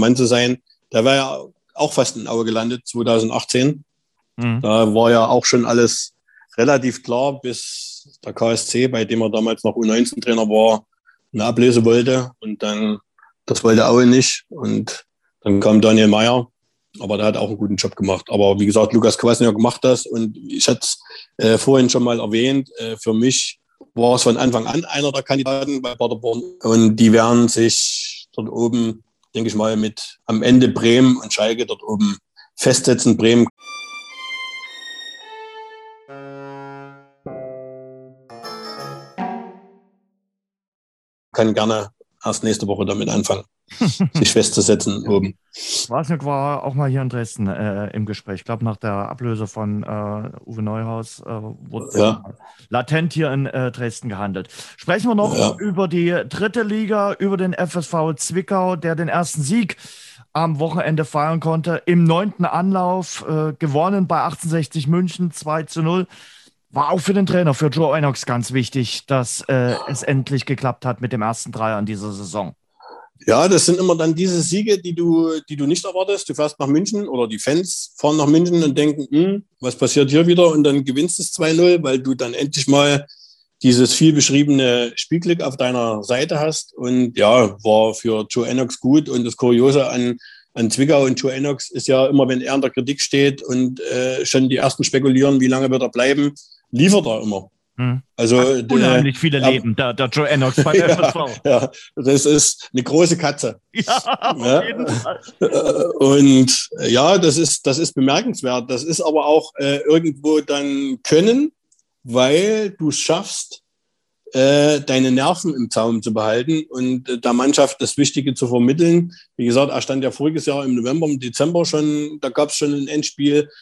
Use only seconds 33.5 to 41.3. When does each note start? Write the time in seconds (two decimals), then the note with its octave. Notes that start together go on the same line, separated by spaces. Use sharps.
33.62 D6
34.12 C6
34.68 A#6
35.22 A4
36.09 C#3
37.26 C3
38.30 A#2
38.43 E3 A3 E4 D5 C6
38.63 C#4 D#4 E4
38.77 C#2 C#3 E4 C#5 D#5
39.18 F#3 G3 A#3